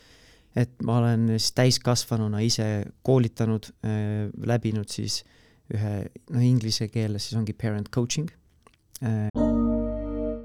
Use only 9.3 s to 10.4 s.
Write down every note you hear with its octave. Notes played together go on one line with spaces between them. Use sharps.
G1 A#3 D4 A#4 D#5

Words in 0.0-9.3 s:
et ma olen siis täiskasvanuna ise koolitanud, äh, läbinud siis ühe, noh inglise keeles siis ongi parent coaching,